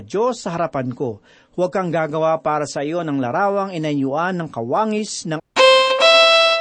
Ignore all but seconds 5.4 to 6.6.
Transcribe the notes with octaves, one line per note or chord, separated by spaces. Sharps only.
C5
E5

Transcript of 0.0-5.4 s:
Diyos sa harapan ko. Huwag kang gagawa para sa iyo ng larawang inanyuan ng kawangis ng